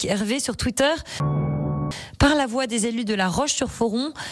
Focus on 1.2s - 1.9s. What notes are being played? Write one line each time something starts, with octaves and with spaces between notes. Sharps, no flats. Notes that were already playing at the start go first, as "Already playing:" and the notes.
Already playing: E1 D2 D3 C#6
E1
D2 D3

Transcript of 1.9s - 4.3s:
Par la voix des élus de La Roche-sur-Foron,